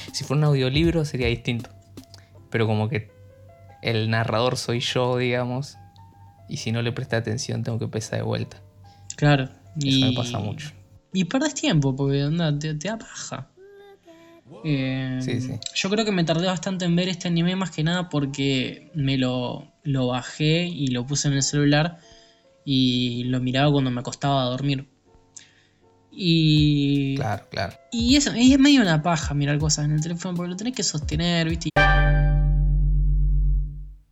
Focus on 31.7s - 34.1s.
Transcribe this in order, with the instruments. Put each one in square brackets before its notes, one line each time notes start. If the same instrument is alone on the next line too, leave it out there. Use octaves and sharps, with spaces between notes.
[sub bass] F#1 [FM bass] D3 [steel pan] D5 G5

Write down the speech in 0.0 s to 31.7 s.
Si fuera un audiolibro sería distinto, pero como que el narrador soy yo, digamos, y si no le presté atención tengo que empezar de vuelta. Claro. Eso y, me pasa mucho. Y perdés tiempo, porque onda, te, te da paja. Eh, Sí, sí. Yo creo que me tardé bastante en ver este anime más que nada porque me lo, lo bajé y lo puse en el celular y lo miraba cuando me acostaba a dormir. Y, Claro, claro. y eso, es medio una paja mirar cosas en el teléfono porque lo tenés que sostener, ¿viste?